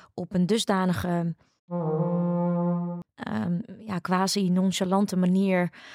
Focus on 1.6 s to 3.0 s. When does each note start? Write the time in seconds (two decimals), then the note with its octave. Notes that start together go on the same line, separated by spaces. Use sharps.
1.71 F3
1.83 D#3
1.98 F3